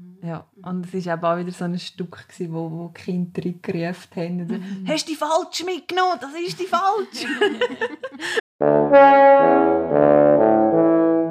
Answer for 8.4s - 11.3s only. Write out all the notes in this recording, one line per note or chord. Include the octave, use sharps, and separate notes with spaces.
D2
C#4
E2
D2
A2
E3